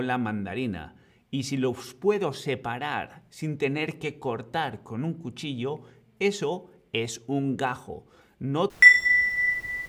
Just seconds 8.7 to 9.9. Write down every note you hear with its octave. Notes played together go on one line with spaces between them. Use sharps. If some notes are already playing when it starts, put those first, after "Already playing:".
B6